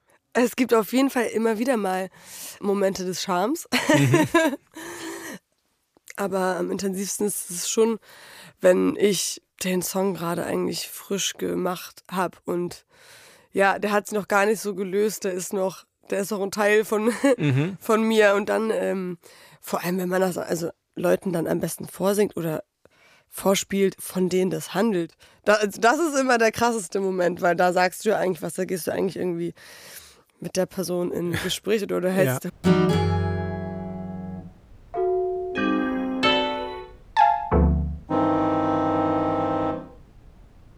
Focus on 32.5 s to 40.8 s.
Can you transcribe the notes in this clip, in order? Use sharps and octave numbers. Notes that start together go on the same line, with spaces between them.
E3 F#3 G3 D#4
F#2 E3 G#4
F#4 A4 F5
G3 C4 D#4 G#4
F#4 A4 B4 D5 E6 C#7
F5 G#5 A5
D2 F3 A3 B3 C4
G2 D#3 E3 C4 D#4